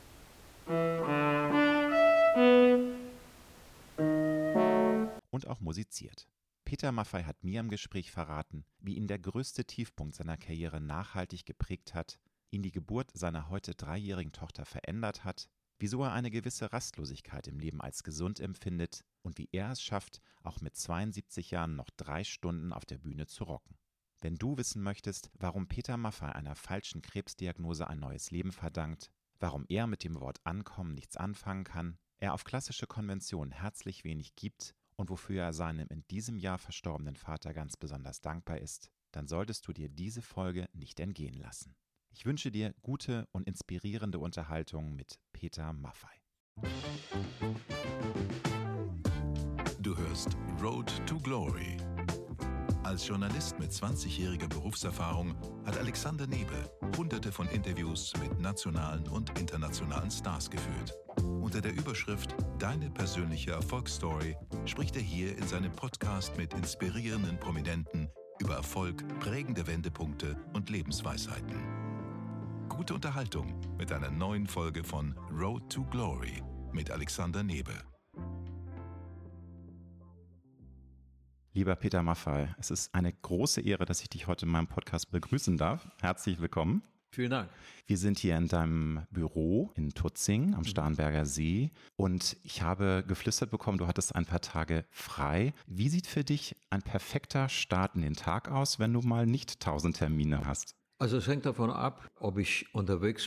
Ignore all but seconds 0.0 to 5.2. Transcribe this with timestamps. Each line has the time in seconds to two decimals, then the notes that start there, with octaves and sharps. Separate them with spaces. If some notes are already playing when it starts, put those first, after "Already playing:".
0.68 E3
1.05 D3
1.53 D4
1.90 E5
2.36 B3
3.98 D#3 D#5
4.55 F#3 A3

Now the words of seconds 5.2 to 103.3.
und auch musiziert. Peter Maffay hat mir im Gespräch verraten, wie ihn der größte Tiefpunkt seiner Karriere nachhaltig geprägt hat, ihn die Geburt seiner heute dreijährigen Tochter verändert hat, wieso er eine gewisse Rastlosigkeit im Leben als gesund empfindet und wie er es schafft, auch mit 72 Jahren noch drei Stunden auf der Bühne zu rocken. Wenn du wissen möchtest, warum Peter Maffay einer falschen Krebsdiagnose ein neues Leben verdankt, warum er mit dem Wort Ankommen nichts anfangen kann, er auf klassische Konventionen herzlich wenig gibt und wofür er seinem in diesem Jahr verstorbenen Vater ganz besonders dankbar ist, dann solltest du dir diese Folge nicht entgehen lassen. Ich wünsche dir gute und inspirierende Unterhaltung mit Peter Maffay. Du hörst Road to Glory als Journalist mit 20-jähriger Berufserfahrung hat Alexander Nebel hunderte von Interviews mit nationalen und internationalen Stars geführt. Unter der Überschrift Deine persönliche Erfolgsstory spricht er hier in seinem Podcast mit inspirierenden Prominenten über Erfolg, prägende Wendepunkte und Lebensweisheiten. Gute Unterhaltung mit einer neuen Folge von Road to Glory mit Alexander Nebel. Lieber Peter Maffay, es ist eine große Ehre, dass ich dich heute in meinem Podcast begrüßen darf. Herzlich willkommen. Vielen Dank. Wir sind hier in deinem Büro in Tutzing am Starnberger See und ich habe geflüstert bekommen, du hattest ein paar Tage frei. Wie sieht für dich ein perfekter Start in den Tag aus, wenn du mal nicht tausend Termine hast? Also es hängt davon ab, ob ich unterwegs